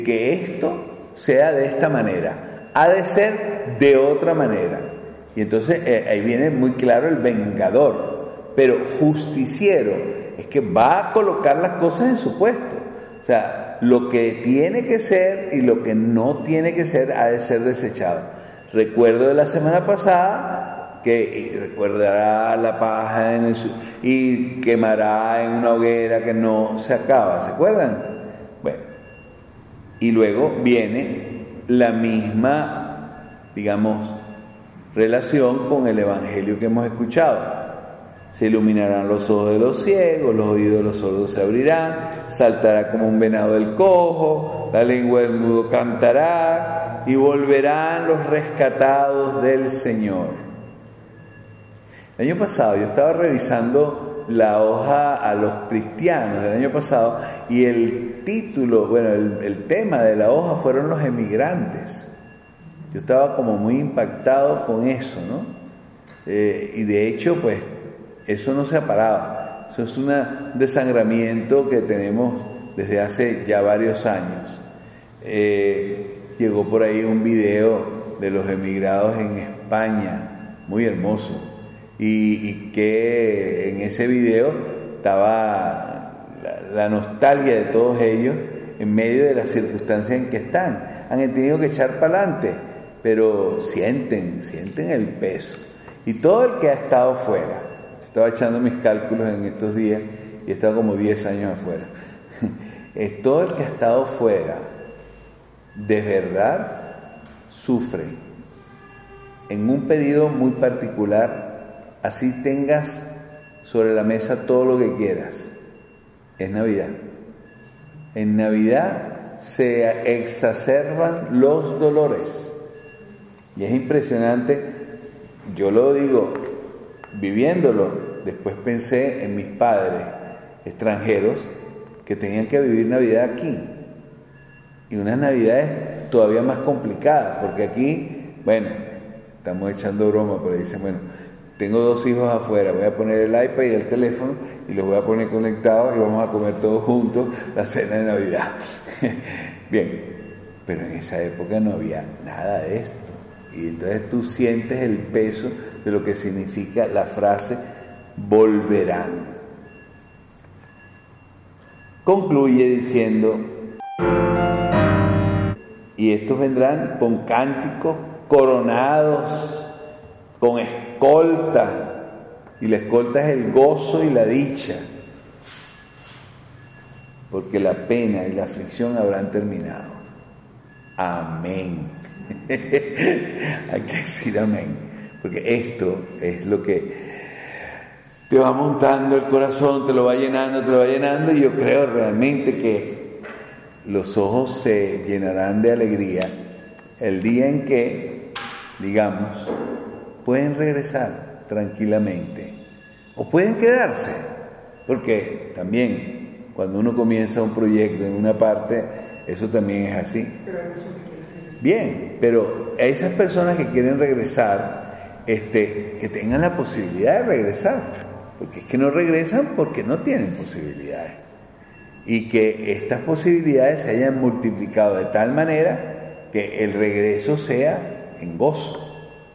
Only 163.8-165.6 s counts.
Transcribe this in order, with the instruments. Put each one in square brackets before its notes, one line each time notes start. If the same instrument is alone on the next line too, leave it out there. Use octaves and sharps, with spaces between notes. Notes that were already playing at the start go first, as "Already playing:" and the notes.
Already playing: [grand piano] G5
A1 A2 F3 A3
F5
F5
A1 G2 D#3 G3 D#5